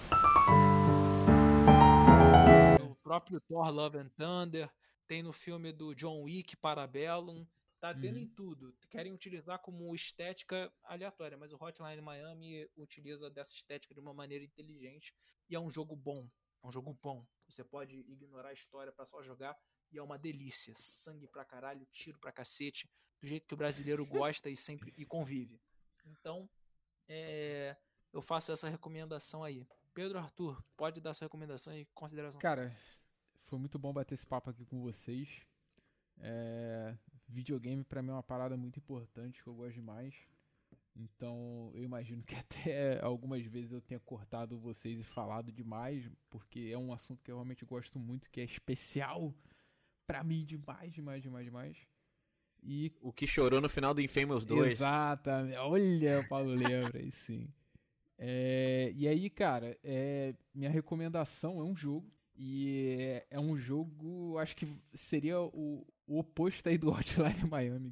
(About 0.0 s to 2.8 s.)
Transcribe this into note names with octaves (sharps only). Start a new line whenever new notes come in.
E6
D6
C#6
G2 D3 B5
G2 D3
D2 D3
D2 D3 G5
A#5
E2 C#3 E3 A#5
G5
F#5
E2 C#3 E3 E5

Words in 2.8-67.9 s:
no próprio Thor Love and Thunder, tem no filme do John Wick Parabellum, tá tendo Uhum. em tudo. Querem utilizar como estética aleatória, mas o Hotline Miami utiliza dessa estética de uma maneira inteligente e é um jogo bom. É um jogo bom. Você pode ignorar a história pra só jogar e é uma delícia. Sangue pra caralho, tiro pra cacete, do jeito que o brasileiro gosta e sempre e convive. Então, é, eu faço essa recomendação aí. Pedro Arthur, pode dar sua recomendação e consideração. Cara, foi muito bom bater esse papo aqui com vocês. É, videogame pra mim é uma parada muito importante que eu gosto demais. Então eu imagino que até algumas vezes eu tenha cortado vocês e falado demais, porque é um assunto que eu realmente gosto muito, que é especial pra mim demais, demais, demais, demais. E O que chorou no final do Infamous 2. Exatamente. Olha, o Paulo lembra, aí sim. É, e aí, cara, é, minha recomendação é um jogo. E é, é um jogo, acho que seria o, o oposto aí do Hotline Miami